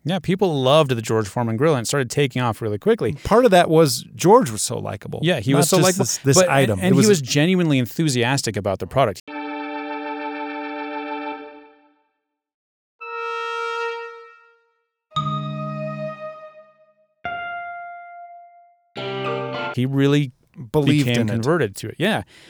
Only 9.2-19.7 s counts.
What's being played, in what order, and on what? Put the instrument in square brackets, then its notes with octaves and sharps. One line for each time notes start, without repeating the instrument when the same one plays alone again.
[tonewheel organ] D4 A4 G5 A5
[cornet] A#4 [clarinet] E6
[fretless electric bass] D3 G#3 [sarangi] D#5 [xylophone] D#6
[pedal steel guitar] F5
[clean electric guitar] C3 [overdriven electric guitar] G3 [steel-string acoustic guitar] E4
[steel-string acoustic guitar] D4 [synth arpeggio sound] A#4 D6 D#7
[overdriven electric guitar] B3 A4 [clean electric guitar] F4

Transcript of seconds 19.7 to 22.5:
He really believed became in it. converted to it. Yeah.